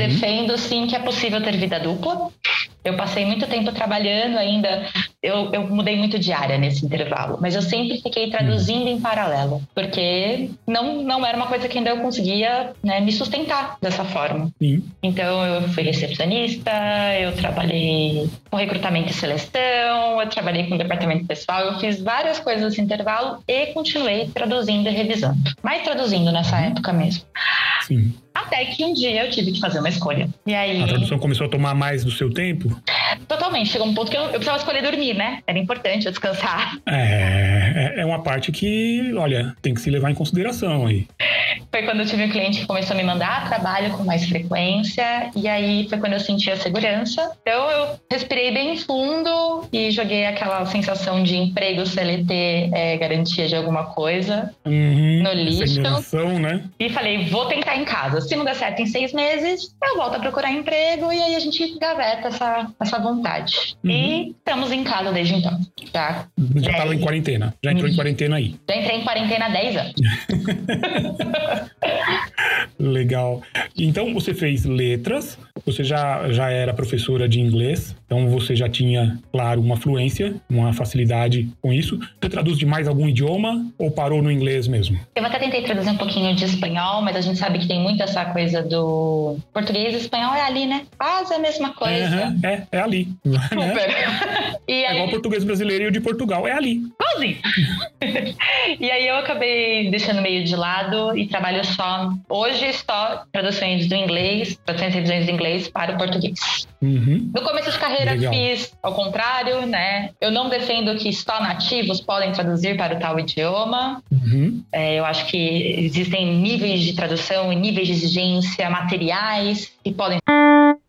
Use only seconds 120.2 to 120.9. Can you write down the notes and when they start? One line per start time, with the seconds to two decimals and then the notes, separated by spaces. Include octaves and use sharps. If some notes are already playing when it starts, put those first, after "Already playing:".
120.28 D4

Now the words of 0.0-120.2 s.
defendo sim que é possível ter vida dupla. Eu passei muito tempo trabalhando ainda eu, eu mudei muito de área nesse intervalo, mas eu sempre fiquei traduzindo uhum. em paralelo, porque não, não era uma coisa que ainda eu conseguia né, me sustentar dessa forma. Sim. Então eu fui recepcionista, eu trabalhei com recrutamento e seleção, eu trabalhei com departamento pessoal, eu fiz várias coisas nesse intervalo e continuei traduzindo e revisando. Mais traduzindo nessa uhum. época mesmo. Sim. Até que um dia eu tive que fazer uma escolha. E aí. A tradução começou a tomar mais do seu tempo? Totalmente. Chegou um ponto que eu, eu precisava escolher dormir, né? Era importante eu descansar. É, é, é uma parte que, olha, tem que se levar em consideração aí. Foi quando eu tive um cliente que começou a me mandar trabalho com mais frequência, e aí foi quando eu senti a segurança. Então eu respirei bem fundo e joguei aquela sensação de emprego CLT é, garantia de alguma coisa uhum, no lixo. né? E falei, vou tentar em casa. Se não der certo em seis meses, eu volto a procurar emprego e aí a gente gaveta essa, essa vontade. Uhum. E estamos em casa desde então. Já já estava em quarentena. Já entrou em quarentena aí. Já entrei em quarentena há 10 anos. Legal. Então você fez letras, você já, já era professora de inglês, então você já tinha, claro, uma fluência, uma facilidade com isso. Você traduz de mais algum idioma ou parou no inglês mesmo? Eu até tentei traduzir um pouquinho de espanhol, mas a gente sabe que tem muito essa coisa do português e espanhol é ali, né? Quase a mesma coisa. Uhum, é, é ali. Super. e aí... É igual o português brasileiro e o de Portugal, é ali. Igualzinho. e aí eu acabei deixando meio de lado e trabalho só. Hoje só traduções do inglês, traduções e revisões do inglês para o português. Uhum. No começo de carreira Legal. fiz ao contrário, né? Eu não defendo que só nativos podem traduzir para o tal idioma. Uhum. É, eu acho que existem níveis de tradução e níveis de exigência materiais que podem